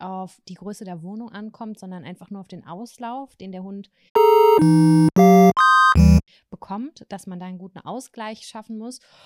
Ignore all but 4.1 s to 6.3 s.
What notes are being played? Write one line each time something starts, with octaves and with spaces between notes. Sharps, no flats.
G#4 A4 A#5
E3 D#4
F#3 G4 F5
C6 D#6 G6
D#2 E3 G3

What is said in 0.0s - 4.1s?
auf die Größe der Wohnung ankommt, sondern einfach nur auf den Auslauf, den der Hund